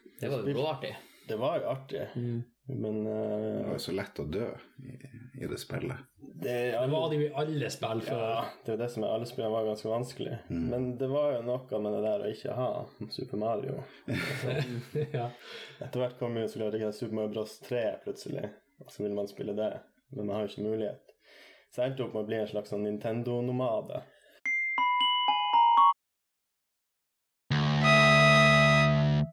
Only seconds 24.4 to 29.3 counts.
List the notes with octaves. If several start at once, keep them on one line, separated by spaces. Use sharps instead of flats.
C7
B5
F#7
G#5
A#5
C#6
D2
E5 D#6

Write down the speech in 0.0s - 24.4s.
Det var jo råartig. Det var jo artig, men Det eh, var jo så lett å dø i, i det spillet. det, Det var det jo i alle spill før. Ja, det er det som er alle spillene var ganske vanskelig. Men det var jo noe med det der å ikke ha Super Mario. ja. Etter hvert kom jo så klart ikke Super Mario Bros 3 plutselig, og så ville man spille det, men man har jo ikke mulighet. Så jeg endte opp med å bli en slags sånn Nintendo-nomade.